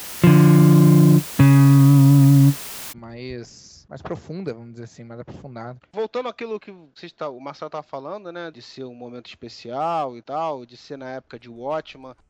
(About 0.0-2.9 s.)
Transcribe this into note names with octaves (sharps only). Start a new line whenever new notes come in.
D3 F3
C#3